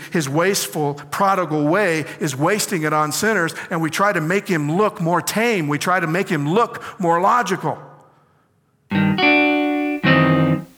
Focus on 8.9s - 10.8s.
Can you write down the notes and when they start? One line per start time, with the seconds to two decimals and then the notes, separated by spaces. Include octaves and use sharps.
8.91 G2 D#3
9.18 D4 F#4
10.04 F#2 D#3 E3 C4 D#4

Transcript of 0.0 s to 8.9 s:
his wasteful, prodigal way is wasting it on sinners, and we try to make him look more tame. We try to make him look more logical.